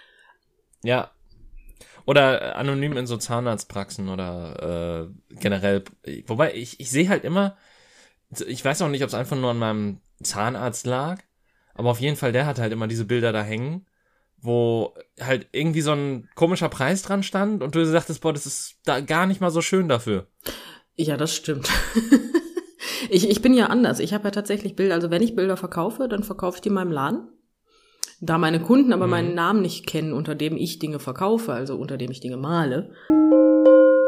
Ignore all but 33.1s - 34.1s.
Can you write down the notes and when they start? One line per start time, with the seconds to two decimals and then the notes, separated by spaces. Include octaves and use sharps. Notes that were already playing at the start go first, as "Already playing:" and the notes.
Already playing: D#4
33.32 C5
33.66 C5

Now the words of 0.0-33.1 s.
Ja. Oder anonym in so Zahnarztpraxen oder äh, generell. Wobei, ich, ich sehe halt immer, ich weiß auch nicht, ob es einfach nur an meinem Zahnarzt lag, aber auf jeden Fall, der hatte halt immer diese Bilder da hängen, wo halt irgendwie so ein komischer Preis dran stand und du sagtest, boah, das ist da gar nicht mal so schön dafür. Ja, das stimmt. ich, ich bin ja anders. Ich habe ja tatsächlich Bilder. Also wenn ich Bilder verkaufe, dann verkaufe ich die in meinem Laden. Da meine Kunden aber Mhm. meinen Namen nicht kennen, unter dem ich Dinge verkaufe, also unter dem ich Dinge male,